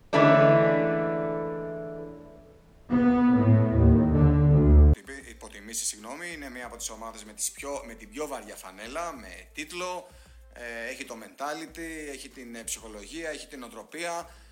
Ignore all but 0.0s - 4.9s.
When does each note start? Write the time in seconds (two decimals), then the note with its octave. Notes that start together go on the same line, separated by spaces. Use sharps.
0.13 D3 E3 G#3 A3 C#4 D4
2.90 B3
3.35 A2
3.74 D#2
4.12 D3
4.48 D2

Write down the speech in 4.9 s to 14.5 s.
υποτιμήσει. Συγγνώμη. Είναι μία από τις ομάδες με, τις πιο- με την πιο βαριά φανέλα, με τίτλο. ε, έχει το mentality, έχει την ε, ψυχολογία, έχει την οτροπία